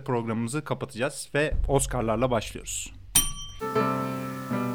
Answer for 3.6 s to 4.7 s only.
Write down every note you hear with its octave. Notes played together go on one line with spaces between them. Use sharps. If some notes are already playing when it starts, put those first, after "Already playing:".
Already playing: C3 G3 A4
C3 G3 A4
B2 G3